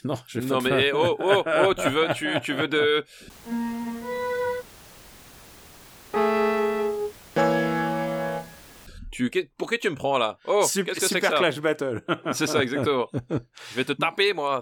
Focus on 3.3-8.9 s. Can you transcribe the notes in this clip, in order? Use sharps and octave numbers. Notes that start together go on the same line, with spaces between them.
A#3
B4
A3 G#4 E5
E3 A#3 C#5 G#5 E6 G#6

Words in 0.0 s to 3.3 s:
Non, je vais Non pas- mais oh oh oh tu veux tu tu veux de